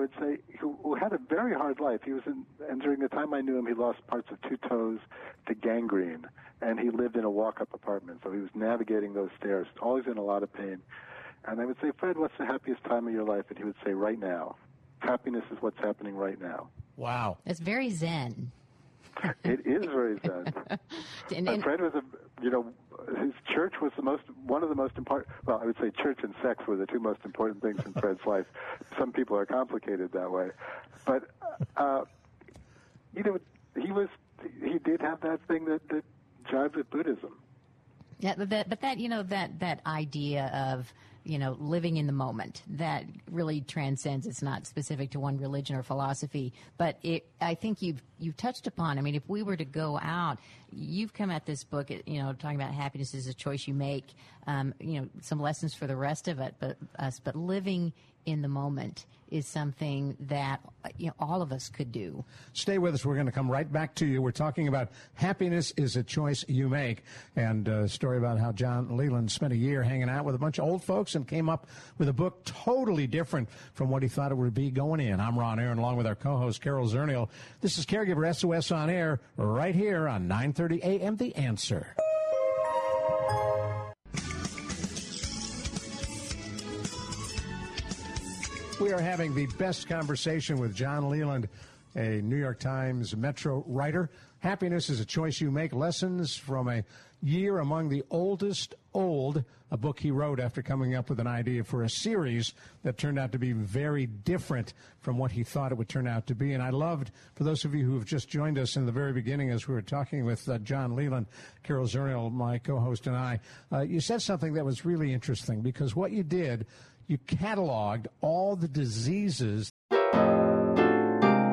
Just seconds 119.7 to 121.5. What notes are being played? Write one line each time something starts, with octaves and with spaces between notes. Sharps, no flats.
F4 G4 A#4 B4 C#5 E5
F2 A2 D#5
C#4 D4 F4 F#4 A4 C5
C3 G#3 G4 A#4 F5 D6